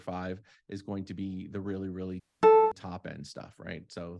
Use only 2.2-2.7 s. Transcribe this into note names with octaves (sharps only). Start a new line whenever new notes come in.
A4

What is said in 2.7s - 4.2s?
top end stuff right? So